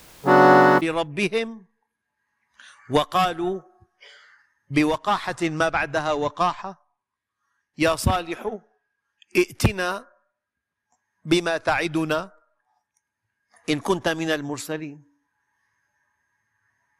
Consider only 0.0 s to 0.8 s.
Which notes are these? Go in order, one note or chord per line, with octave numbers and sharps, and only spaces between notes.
C#3 F#3 B3 D4 F#4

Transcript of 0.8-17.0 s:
ربهم وقالوا بوقاحة ما بعدها وقاحة يا صالح ائتنا بما تعدنا إن كنت من المرسلين.